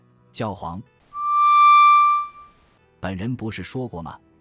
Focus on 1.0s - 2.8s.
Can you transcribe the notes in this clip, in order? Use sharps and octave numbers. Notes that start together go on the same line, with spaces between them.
D6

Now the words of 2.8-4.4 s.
本人不是说过吗？